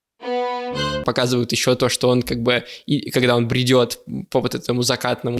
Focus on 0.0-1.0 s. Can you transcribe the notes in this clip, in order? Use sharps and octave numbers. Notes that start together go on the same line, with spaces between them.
B3
D2 C5 F#6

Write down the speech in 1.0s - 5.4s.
показывают еще то, что он как бы, и, когда он бредет по вот этому закатному